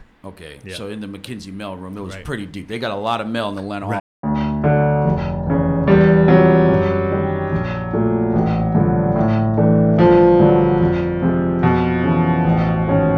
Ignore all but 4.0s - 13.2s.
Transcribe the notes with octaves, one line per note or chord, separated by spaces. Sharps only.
D2
D3 F#3
F1
E2 C#3
E2 G3
C3 F3 F#3
F#2
D#3 G3
A#1
A#2 F#3 A3
A1
G2 D3 F3
A2
E3 A3 D4
G1 F3
G2 D3 F#3
F2
C3 F3 G#3
F2 B2
C#3 E3
A1
G#2 D#3 G#3 C#4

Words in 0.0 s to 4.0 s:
Okay, yeah. so in the McKinsey mail room, it was right. pretty deep. They got a lot of mail in the Atlanta right.